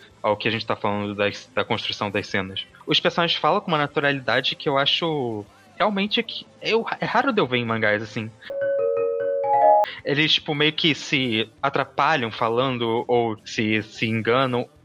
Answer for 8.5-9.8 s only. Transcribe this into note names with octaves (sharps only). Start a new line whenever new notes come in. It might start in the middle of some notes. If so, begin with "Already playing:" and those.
Already playing: C#5
C#5
A#4
A#4
C#5
G#5
F5
D#5 G#5